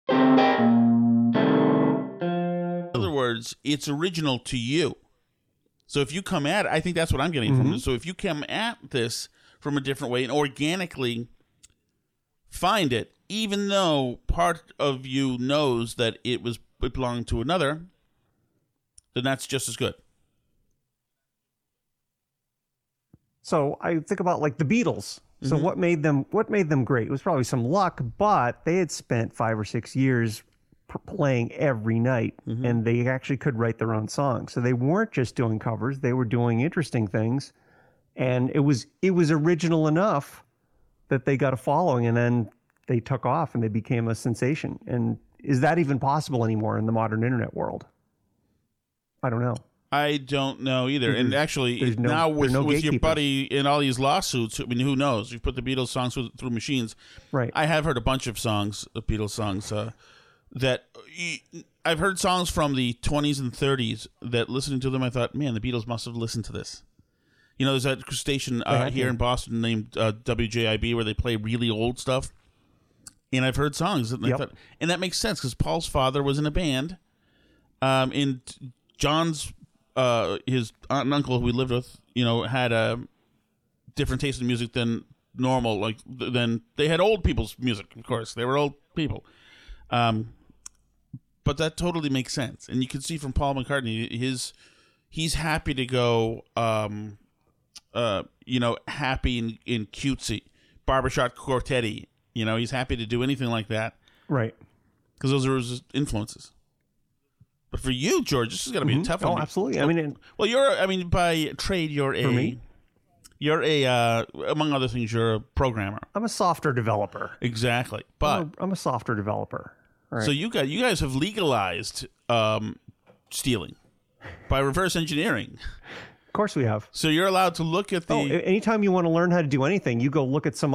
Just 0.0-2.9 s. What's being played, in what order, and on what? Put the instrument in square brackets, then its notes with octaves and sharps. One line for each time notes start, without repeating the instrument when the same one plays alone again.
[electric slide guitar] D3 C4 G4 C5
G#4 A#4 D#5 G5
A#2
C3 D#3 G3 A3
F3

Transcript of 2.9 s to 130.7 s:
other words, it's original to you. So, if you come at it, I think that's what I'm getting Mm-hmm. from this. So, if you come at this from a different way and organically find it, even though part of you knows that it was it belonged to another, then that's just as good. So I think about like the Beatles. So Mm-hmm. what made them what made them great? It was probably some luck, but they had spent five or six years p- playing every night, Mm-hmm. and they actually could write their own songs. So they weren't just doing covers; they were doing interesting things, and it was it was original enough that they got a following, and then they took off and they became a sensation. And is that even possible anymore in the modern internet world? I don't know. I don't know either. And actually, no- now with, no with your buddy in all these lawsuits, I mean, who knows? You've put the Beatles songs through, through machines. Right. I have heard a bunch of songs, of Beatles songs, uh, that I've heard songs from the 20s and 30s that listening to them, I thought, man, the Beatles must have listened to this. You know, there's that station uh, here in Boston named uh, WJIB where they play really old stuff. And I've heard songs, and, I Yep. thought, and that makes sense because Paul's father was in a band. Um, and John's uh, his aunt and uncle who we lived with, you know, had a different taste in music than normal. Like then they had old people's music, of course. They were old people. Um, but that totally makes sense, and you can see from Paul McCartney, his he's happy to go, um, uh, you know, happy and, and cutesy, barbershop quartet You know, he's happy to do anything like that Right. because those are his influences. But for you, George, this is going to be a tough one. Oh, absolutely. I mean, well, you're. I mean, by trade, you're a. me? You're a. Uh, among other things, you're a programmer. I'm a software developer. Exactly. But I'm a, I'm a software developer. Right. so you guys, you guys have legalized um, stealing by reverse engineering. of course we have. So you're allowed to look at the. Oh, anytime you want to learn how to do anything, you go look at some